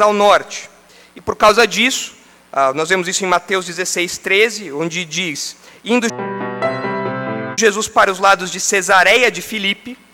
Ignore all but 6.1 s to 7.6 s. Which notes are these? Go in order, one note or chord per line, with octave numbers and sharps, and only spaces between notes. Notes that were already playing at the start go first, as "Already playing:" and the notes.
Already playing: B2
G3
B2
C3 E5
G3
C3
A2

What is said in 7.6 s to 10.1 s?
Jesus para os lados de Cesareia de Filipe,